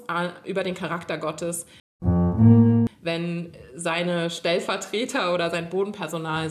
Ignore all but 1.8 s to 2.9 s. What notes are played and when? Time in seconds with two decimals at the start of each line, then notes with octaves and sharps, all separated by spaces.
2.03 F2
2.36 A2 A#3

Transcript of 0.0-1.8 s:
äh, über den Charakter Gottes,